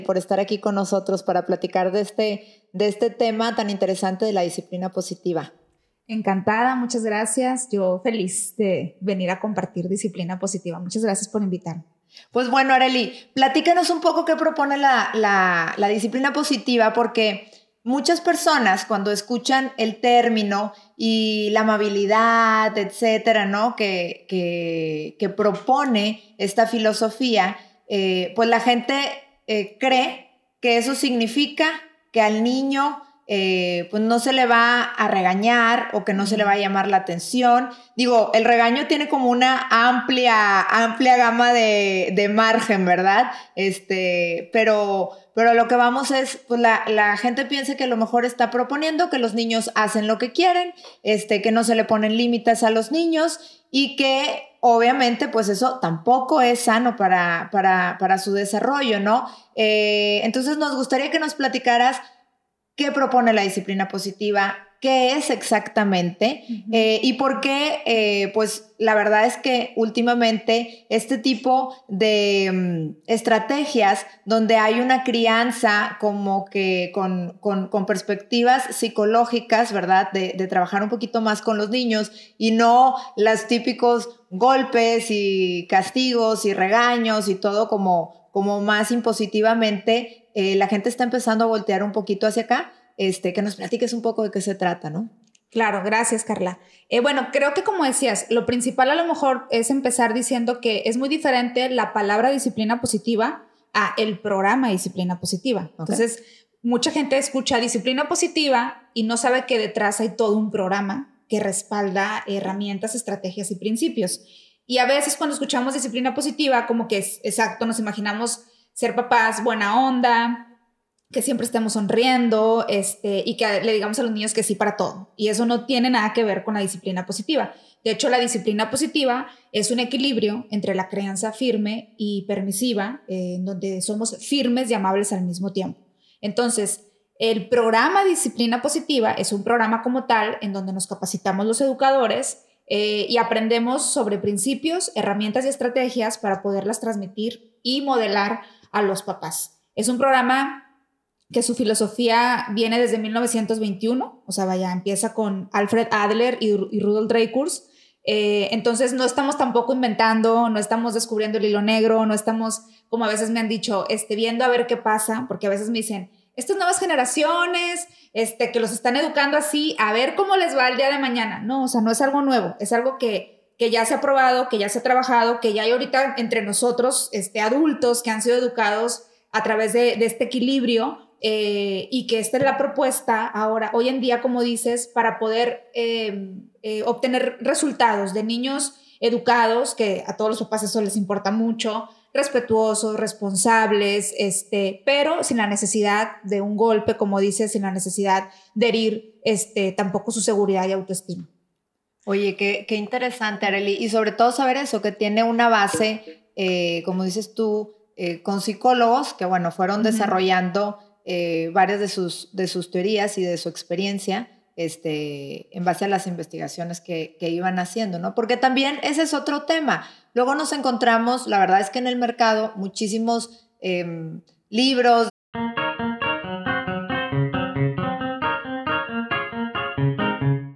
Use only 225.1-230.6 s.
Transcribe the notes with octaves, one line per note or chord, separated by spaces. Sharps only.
A#3
D#4 A#4 C#5
A#3
D#4 A#4 C#5
F#3
C4 F#4 C5
F#3
C4 F#4 C5
C#3
F#3 C4
C#3
F#3
C4
C4
D#4 A#4 C#5
C4
D#4 A#4 C#5
A#3
F4 G#4 C#5
A#3
F4 G#4 C#5
C#3
G#3 C4 D#4 A#4
C#3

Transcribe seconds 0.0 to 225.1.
por estar aquí con nosotros para platicar de este, de este tema tan interesante de la disciplina positiva. Encantada, muchas gracias. Yo feliz de venir a compartir disciplina positiva. Muchas gracias por invitarme. Pues bueno, Areli, platícanos un poco qué propone la, la, la disciplina positiva, porque muchas personas cuando escuchan el término y la amabilidad, etcétera, ¿no? Que, que, propone esta filosofía, eh, pues la gente eh, cree que eso significa que al niño eh, pues no se le va a regañar o que no se le va a llamar la atención. Digo, el regaño tiene como una amplia, amplia gama de, de margen, ¿verdad? Este, pero, pero lo que vamos es, pues la, la, gente piensa que a lo mejor está proponiendo que los niños hacen lo que quieren, este, que no se le ponen límites a los niños y que obviamente pues eso tampoco es sano para, para, para su desarrollo, ¿no? Eh, entonces nos gustaría que nos platicaras qué propone la disciplina positiva, qué es exactamente eh, y por qué, eh, pues la verdad es que últimamente este tipo de mm, estrategias donde hay una crianza como que con, con, perspectivas psicológicas, ¿verdad? De, de, trabajar un poquito más con los niños y no los típicos golpes y castigos y regaños y todo como, como más impositivamente eh, la gente está empezando a voltear un poquito hacia acá. Este, que nos platiques un poco de qué se trata, ¿no? Claro, gracias Carla. Eh, bueno, creo que como decías, lo principal a lo mejor es empezar diciendo que es muy diferente la palabra disciplina positiva a el programa disciplina positiva. Entonces, mucha gente escucha disciplina positiva y no sabe que detrás hay todo un programa que respalda herramientas, estrategias y principios. Y a veces cuando escuchamos disciplina positiva, como que es exacto, nos imaginamos ser papás buena onda, que siempre estemos sonriendo, este, y que le digamos a los niños que sí para todo. Y eso no tiene nada que ver con la disciplina positiva. De hecho, la disciplina positiva es un equilibrio entre la crianza firme y permisiva, en donde somos firmes y amables al mismo tiempo. Entonces, el programa Disciplina Positiva es un programa como tal en donde nos capacitamos los educadores eh, y aprendemos sobre principios, herramientas y estrategias para poderlas transmitir y modelar a los papás. Es un programa que su filosofía viene desde 1921, o sea, vaya, empieza con Alfred Adler y, Rudolf Dreikurs. Eh, entonces no estamos tampoco inventando, no estamos descubriendo el hilo negro, no estamos, como a veces me han dicho, este, viendo a ver qué pasa, porque a veces me dicen, estas nuevas generaciones, este, que los están educando así, a ver cómo les va el día de mañana. No, o sea, no es algo nuevo, es algo que, que ya se ha probado, que ya se ha trabajado, que ya hay ahorita entre nosotros, este, adultos que han sido educados a través de, este equilibrio eh, y que esta es la propuesta ahora, hoy en día, como dices, para poder eh, eh, obtener resultados de niños educados, que a todos los papás eso les importa mucho, respetuosos, responsables, este, pero sin la necesidad de un golpe, como dices, sin la necesidad de herir este, tampoco su seguridad y autoestima. Oye, qué, qué interesante, Arely, y sobre todo saber eso, que tiene una base, como dices tú, con psicólogos que, bueno, fueron desarrollando eh, varias de sus, de sus teorías y de su experiencia este, en base a las investigaciones que, iban haciendo, ¿no? Porque también ese es otro tema. Luego nos encontramos, la verdad es que en el mercado, muchísimos em, libros